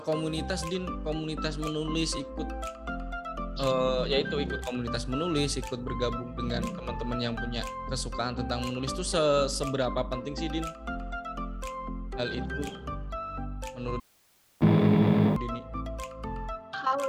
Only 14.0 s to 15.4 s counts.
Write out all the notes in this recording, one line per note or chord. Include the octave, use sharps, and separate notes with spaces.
G#1 A2 E3 G#3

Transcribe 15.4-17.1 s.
Dini. Kalau